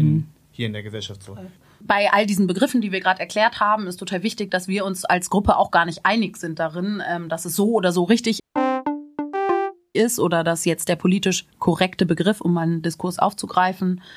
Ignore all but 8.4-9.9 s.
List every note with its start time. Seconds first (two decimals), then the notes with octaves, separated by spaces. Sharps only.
8.56 C4 D4
8.86 D4
9.19 D4
9.34 G4
9.49 F4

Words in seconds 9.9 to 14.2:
ist oder dass jetzt der politisch korrekte Begriff, um mal einen Diskurs aufzugreifen,